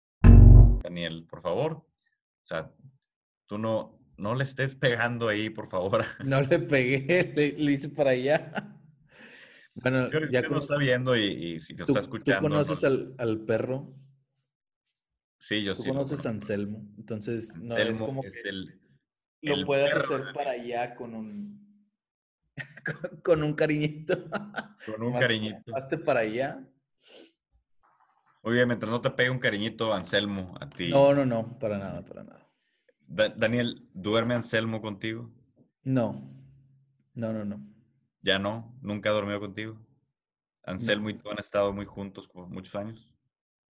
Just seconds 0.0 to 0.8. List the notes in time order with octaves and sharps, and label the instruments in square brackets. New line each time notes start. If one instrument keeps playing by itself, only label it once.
[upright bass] F#1 A#2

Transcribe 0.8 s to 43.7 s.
Daniel, por favor. O sea, tú no, no le estés pegando ahí, por favor. No le pegué, le, hice para allá. Bueno, ya no está viendo y, si te está escuchando. ¿Tú conoces al, al perro? Sí, yo Tú sí. conoces a Anselmo, entonces no es como que lo puedas hacer para allá con un con, un cariñito. Con un cariñito. Hazte para allá. Bien, mientras no te pegue un cariñito, Anselmo, a ti. No, no, no, para nada, para nada. Daniel, ¿duerme Anselmo contigo? No, no, no, no. ¿Ya no? ¿Nunca ha dormido contigo? Anselmo y tú han estado muy juntos por muchos años.